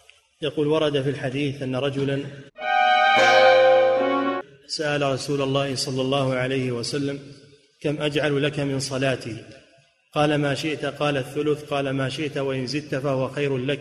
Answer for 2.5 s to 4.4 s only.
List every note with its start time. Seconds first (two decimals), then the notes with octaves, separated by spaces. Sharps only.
2.60 D#5 F#5 G5
3.16 A#2 C4 C5
3.97 C#4 F#4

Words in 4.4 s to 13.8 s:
سأل رسول الله صلى الله عليه وسلم كم أجعل لك من صلاتي قال ما شئت قال الثلث قال ما شئت وإن زدت فهو خير لك.